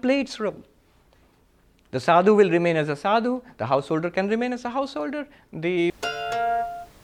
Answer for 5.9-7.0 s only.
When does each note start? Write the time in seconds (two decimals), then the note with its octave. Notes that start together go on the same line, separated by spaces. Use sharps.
6.03 D3 F5
6.32 A#3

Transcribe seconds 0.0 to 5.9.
play its role. The sadhu will remain as a sadhu, the householder can remain as a householder, the